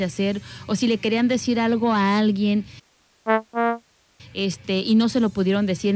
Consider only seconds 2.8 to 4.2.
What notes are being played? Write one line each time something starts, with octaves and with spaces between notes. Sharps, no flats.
A3
A#3